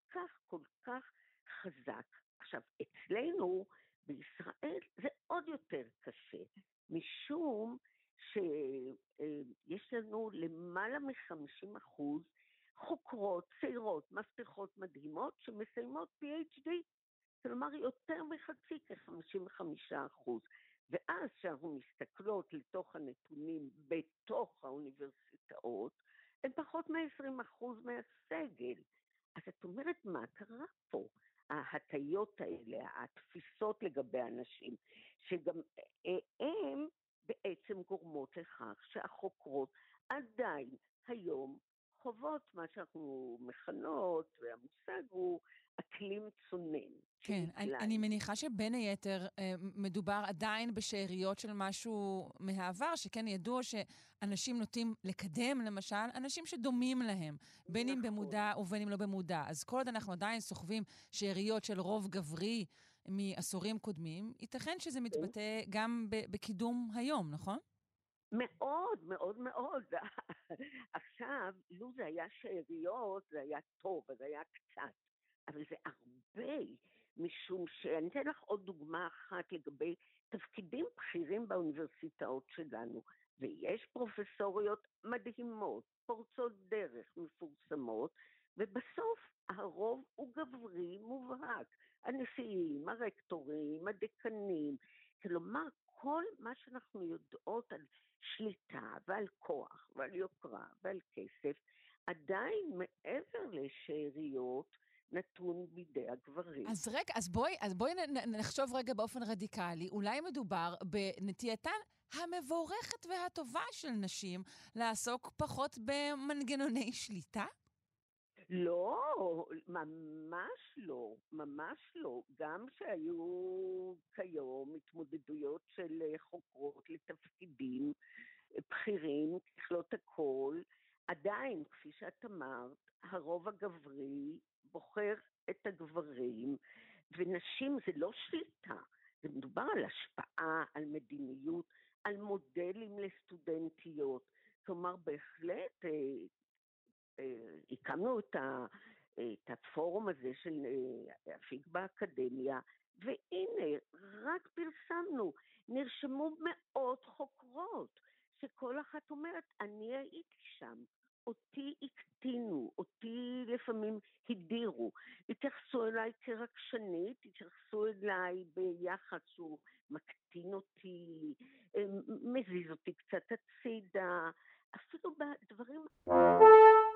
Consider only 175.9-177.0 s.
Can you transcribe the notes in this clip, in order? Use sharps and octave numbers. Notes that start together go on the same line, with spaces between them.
F2
A4